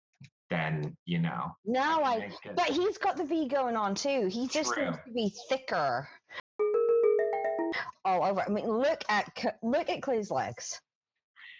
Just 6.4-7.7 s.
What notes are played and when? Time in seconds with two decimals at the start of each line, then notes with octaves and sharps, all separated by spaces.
6.59 G#4
6.74 A#4
6.89 A#4
7.04 G#4
7.19 E5
7.33 G5
7.44 E5
7.59 E4